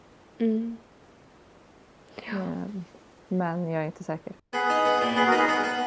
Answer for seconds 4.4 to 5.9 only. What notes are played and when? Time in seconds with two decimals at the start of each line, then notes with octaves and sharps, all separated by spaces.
4.53 B3 G#4 B4
4.70 D#4
4.85 B3
5.01 A#2
5.16 B3 G#4 B4
5.27 F#4 A#4
5.32 D#4
5.38 G#4 B4
5.48 B3
5.64 B3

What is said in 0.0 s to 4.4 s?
Mm. Ehm, Men jag är inte säker.